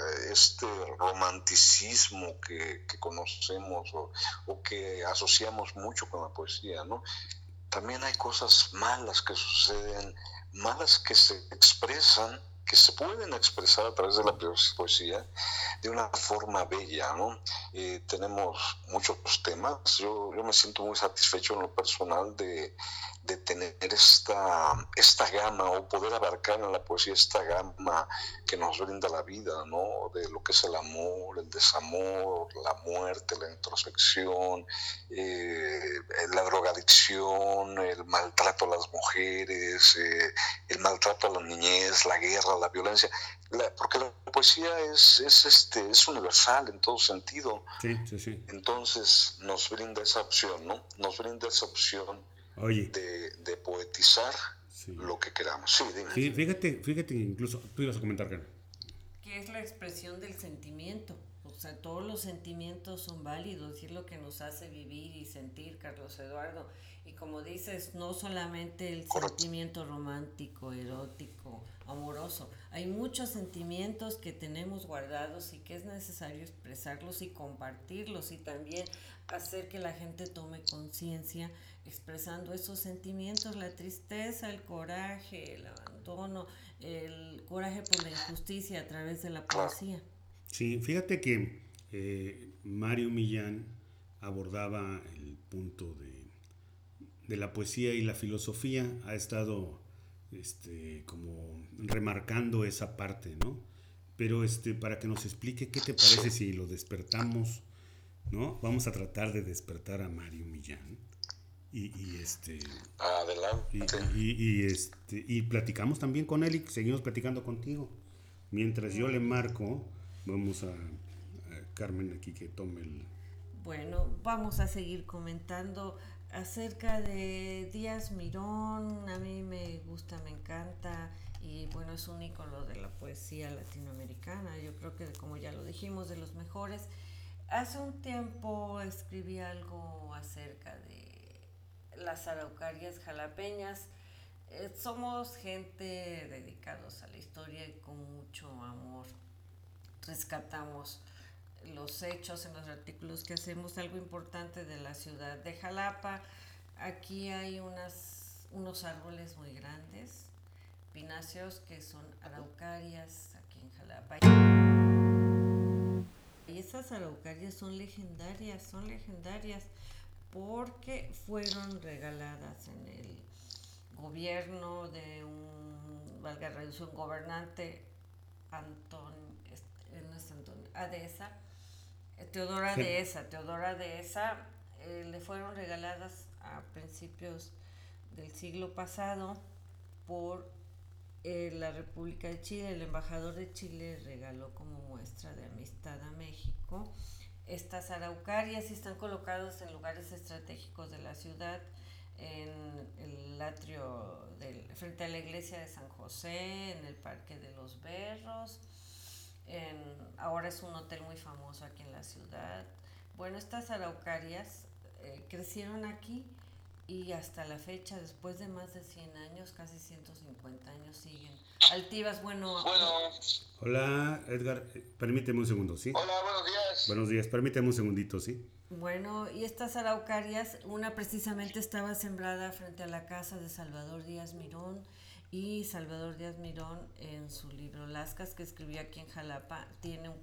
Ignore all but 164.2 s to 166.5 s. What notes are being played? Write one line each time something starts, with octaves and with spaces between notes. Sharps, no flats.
G#2 F#3 A#3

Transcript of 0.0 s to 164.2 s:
este romanticismo que, conocemos o, o, que asociamos mucho con la poesía, ¿no? También hay cosas malas que suceden, malas que se expresan que se pueden expresar a través de la poesía de una forma bella, ¿no? Eh, tenemos muchos temas. Yo, yo me siento muy satisfecho en lo personal de, de tener esta, esta gama o poder abarcar en la poesía esta gama que nos brinda la vida, ¿no? De lo que es el amor, el desamor, la muerte, la introspección, eh, la drogadicción, el maltrato a las mujeres, eh, el maltrato a la niñez, la guerra, la violencia. Porque la poesía es, es, este, es universal en todo sentido. Sí, sí, sí. Entonces nos brinda esa opción, ¿no? Nos brinda esa opción de, poetizar lo que queramos. Sí, dime. fíjate, fíjate, incluso tú ibas a comentar, Que es la expresión del sentimiento. O sea, todos los sentimientos son válidos y es lo que nos hace vivir y sentir, Carlos Eduardo. Y como dices, no solamente el sentimiento romántico, erótico, amoroso. Hay muchos sentimientos que tenemos guardados y que es necesario expresarlos y compartirlos y también hacer que la gente tome conciencia expresando esos sentimientos, la tristeza, el coraje, el abandono, el coraje por la injusticia a través de la poesía. Sí, fíjate que eh, Mario Millán abordaba el punto de, de, la poesía y la filosofía, ha estado este, como remarcando esa parte, ¿no? Pero este, para que nos explique qué te parece si lo despertamos, ¿no? Vamos a tratar de despertar a Mario Millán. Y, y este adelante y, y, este y platicamos también con él y seguimos platicando contigo mientras yo le marco Vamos a, Carmen aquí que tome el... Bueno, vamos a seguir comentando acerca de Díaz Mirón. A mí me gusta, me encanta y bueno, es un ícono de la poesía latinoamericana. Yo creo que como ya lo dijimos, de los mejores. Hace un tiempo escribí algo acerca de las araucarias jalapeñas. Eh, somos gente dedicados a la historia y con mucho amor rescatamos los hechos en los artículos que hacemos, algo importante de la ciudad de Jalapa. Aquí hay unas, unos árboles muy grandes, pináceos, que son araucarias aquí en Jalapa.